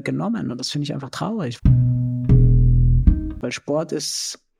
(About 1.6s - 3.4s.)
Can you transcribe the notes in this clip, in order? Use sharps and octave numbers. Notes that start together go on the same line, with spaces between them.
B2
E1
D#4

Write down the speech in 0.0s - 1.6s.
genommen. Und das finde ich einfach traurig,